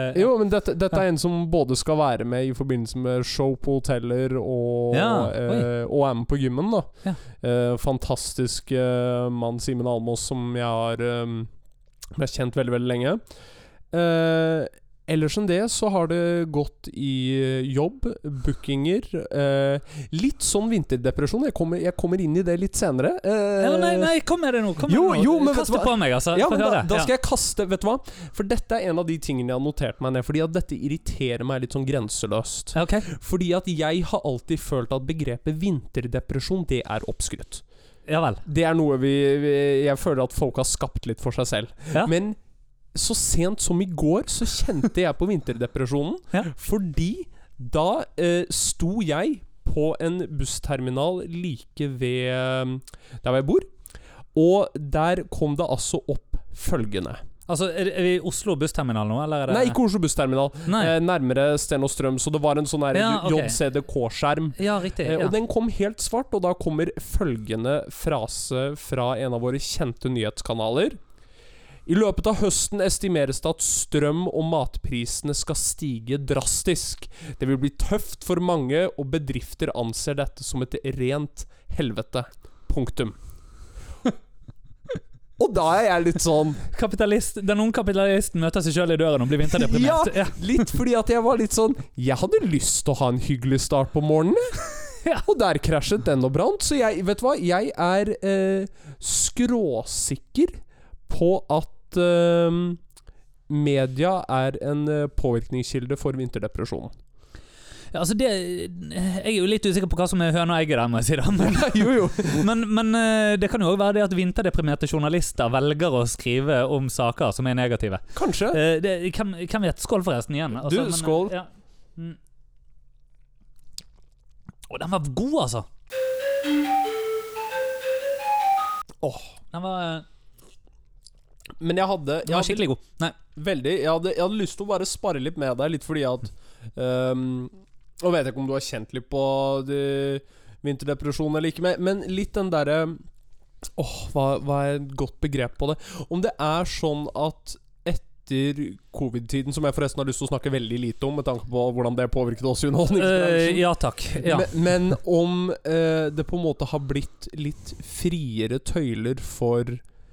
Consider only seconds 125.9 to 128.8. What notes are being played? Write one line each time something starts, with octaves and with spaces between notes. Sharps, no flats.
C5
C#5
D4
G5
A4
A5
C5
C5
C#5
G#5
G5
D#6